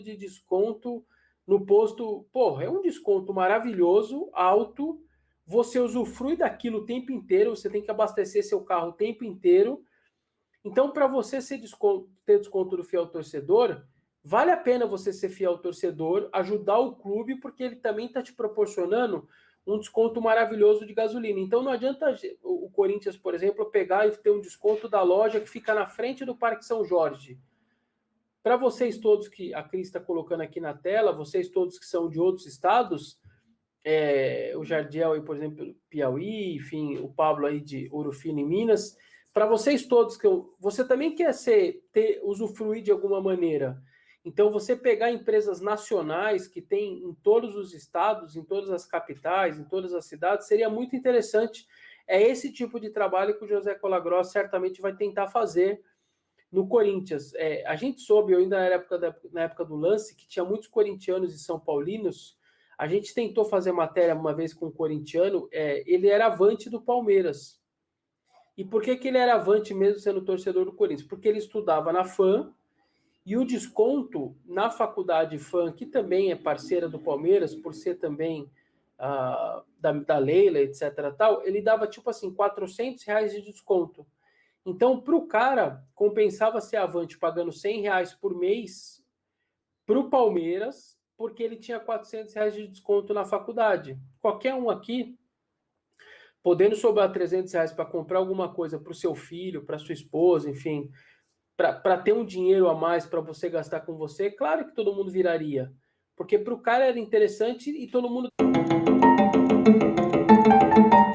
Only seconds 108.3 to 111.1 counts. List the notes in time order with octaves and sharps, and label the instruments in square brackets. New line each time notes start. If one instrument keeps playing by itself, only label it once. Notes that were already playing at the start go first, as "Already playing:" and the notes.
[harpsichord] F2
E3
E3
F2
[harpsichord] F2 [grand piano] A#5
[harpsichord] G3
F2
F2
A3
E2
F3
E2
[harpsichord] A3 [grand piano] A5
[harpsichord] A3
[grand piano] G5
[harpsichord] E2
[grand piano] A5
[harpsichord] A3
[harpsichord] G3 [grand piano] A#5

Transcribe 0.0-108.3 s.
de desconto no posto. Porra, é um desconto maravilhoso, alto. Você usufrui daquilo o tempo inteiro, você tem que abastecer seu carro o tempo inteiro. Então, para você desconto, ter desconto do fiel torcedor, Vale a pena você ser fiel torcedor, ajudar o clube, porque ele também está te proporcionando um desconto maravilhoso de gasolina. Então não adianta o Corinthians, por exemplo, pegar e ter um desconto da loja que fica na frente do Parque São Jorge. Para vocês todos que a Cris está colocando aqui na tela, vocês todos que são de outros estados, é, o Jardiel aí, por exemplo, Piauí, enfim, o Pablo aí de Ouro Fino em Minas, para vocês todos que eu, você também quer ser ter usufruir de alguma maneira então, você pegar empresas nacionais que tem em todos os estados, em todas as capitais, em todas as cidades, seria muito interessante. É esse tipo de trabalho que o José Colagross certamente vai tentar fazer no Corinthians. É, a gente soube, eu ainda na época, da, na época do lance, que tinha muitos corintianos e são paulinos. A gente tentou fazer matéria uma vez com um corintiano, é, ele era avante do Palmeiras. E por que, que ele era avante mesmo sendo torcedor do Corinthians? Porque ele estudava na FAM, e o desconto na faculdade FAM, que também é parceira do Palmeiras, por ser também uh, da, da Leila, etc. tal, ele dava tipo assim, 400 reais de desconto. Então, para o cara, compensava ser avante pagando 100 reais por mês para o Palmeiras, porque ele tinha 400 reais de desconto na faculdade. Qualquer um aqui, podendo sobrar 300 reais para comprar alguma coisa para o seu filho, para sua esposa, enfim, para ter um dinheiro a mais para você gastar com você, claro que todo mundo viraria. Porque para o cara era interessante e todo mundo